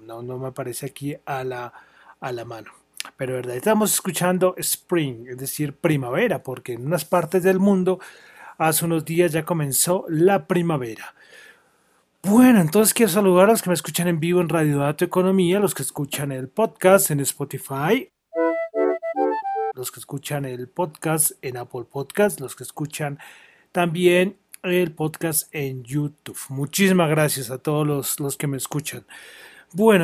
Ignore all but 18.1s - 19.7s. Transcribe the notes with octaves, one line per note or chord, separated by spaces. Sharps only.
E4 B4 E5
D4 F#4 A4 C5 E5
E5
E5
D4 F#4 A4 C5 G5
A5
G5
A4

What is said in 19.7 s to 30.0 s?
los que escuchan el podcast en Apple Podcast, los que escuchan también el podcast en YouTube. Muchísimas gracias a todos los, los que me escuchan. Bueno,